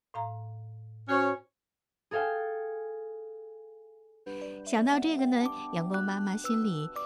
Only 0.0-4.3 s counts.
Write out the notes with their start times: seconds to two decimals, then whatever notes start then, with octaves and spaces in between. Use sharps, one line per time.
0.14 A2 F5 A#5
1.09 C#4 F#4 C5 C#5
2.11 G#4 A4 F5 G5 G#5